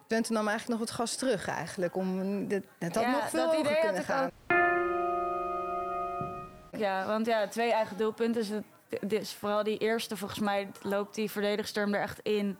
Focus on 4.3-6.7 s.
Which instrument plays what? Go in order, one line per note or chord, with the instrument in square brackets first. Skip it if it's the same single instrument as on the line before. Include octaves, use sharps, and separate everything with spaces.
[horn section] F#3 D#5 F5 [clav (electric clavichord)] F4